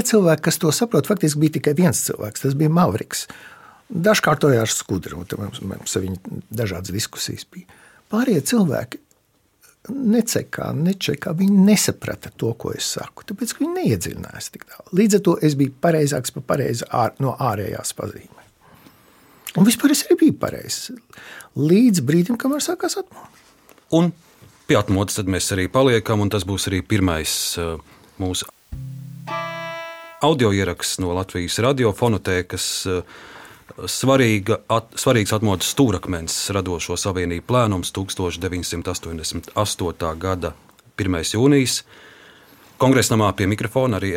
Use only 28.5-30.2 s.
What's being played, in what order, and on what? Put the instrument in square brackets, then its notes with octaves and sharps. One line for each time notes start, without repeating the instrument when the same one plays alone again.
[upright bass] C3 E3
[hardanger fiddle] E4 [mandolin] D#5 A5 D6